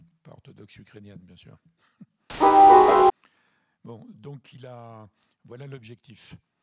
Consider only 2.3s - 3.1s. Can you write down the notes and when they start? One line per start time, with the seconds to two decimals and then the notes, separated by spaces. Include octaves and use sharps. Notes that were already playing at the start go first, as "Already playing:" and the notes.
2.40 D#4 E4 G4 B4
2.69 G#3 F#4 B4
2.88 E5 F5 G5 C6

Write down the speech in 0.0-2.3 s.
pas orthodoxe ukrainienne, bien sûr.